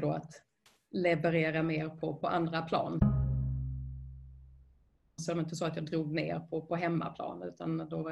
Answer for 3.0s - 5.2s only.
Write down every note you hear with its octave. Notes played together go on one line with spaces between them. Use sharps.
C2 C3 G#3